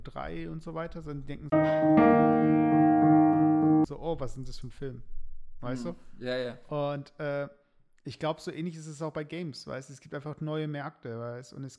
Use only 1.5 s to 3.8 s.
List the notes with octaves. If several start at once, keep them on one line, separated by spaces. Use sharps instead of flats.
D#3 D#4
D#3
A#3
D#3
D#3
D#3
D#3
D#3
D#3